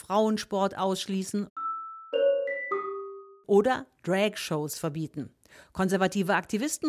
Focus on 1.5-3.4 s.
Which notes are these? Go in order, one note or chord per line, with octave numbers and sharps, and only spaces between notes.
E6
A#4 C5 C#5 F7
B6
G4 D#6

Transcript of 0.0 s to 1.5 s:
Frauensport ausschließen